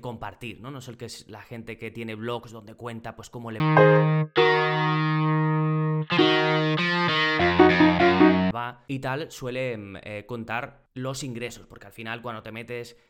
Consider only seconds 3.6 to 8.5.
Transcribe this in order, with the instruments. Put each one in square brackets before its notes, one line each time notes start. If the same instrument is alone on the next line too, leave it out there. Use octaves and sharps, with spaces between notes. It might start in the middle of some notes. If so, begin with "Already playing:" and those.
Already playing: [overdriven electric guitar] D#3
[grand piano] G#4 C5
[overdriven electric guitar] D#3 [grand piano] F#4 A#4
[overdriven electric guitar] F3
[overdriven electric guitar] D#3 [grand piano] D#4 F#4
[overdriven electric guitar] F3
D#3
[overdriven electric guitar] F2 [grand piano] F4
[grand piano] D#4 F#4
[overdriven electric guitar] F2
[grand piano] D#4
[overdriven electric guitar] F#2 [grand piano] F4
[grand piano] D#4 F#4